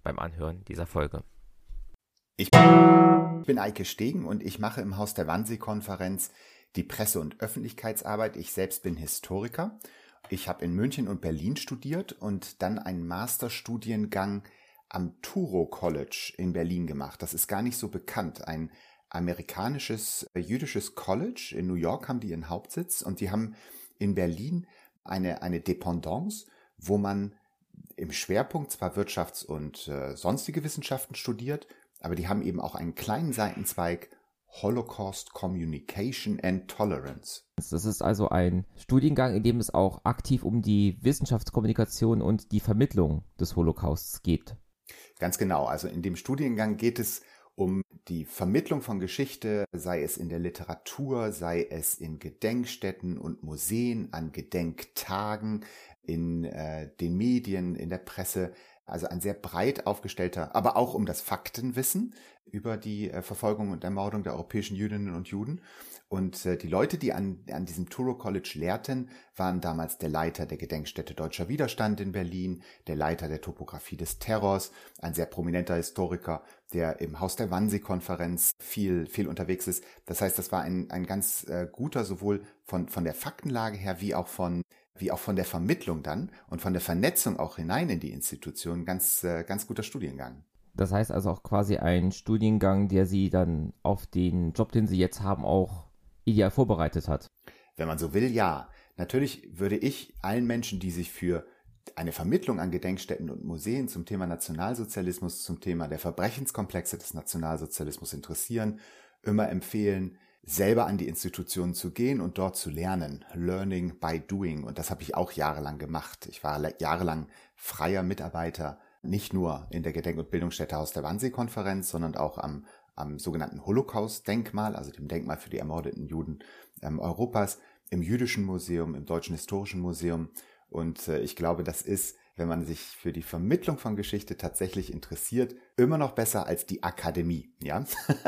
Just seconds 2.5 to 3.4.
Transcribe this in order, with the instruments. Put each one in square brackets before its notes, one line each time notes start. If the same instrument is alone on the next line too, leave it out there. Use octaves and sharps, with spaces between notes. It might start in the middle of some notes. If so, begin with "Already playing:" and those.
[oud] E3 F#3 F#4